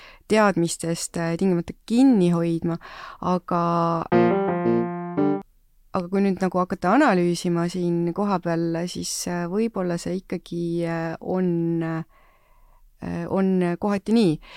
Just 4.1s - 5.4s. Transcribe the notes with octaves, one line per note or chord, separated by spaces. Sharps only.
A#2 F3
G3
F3
A#2
D3 G3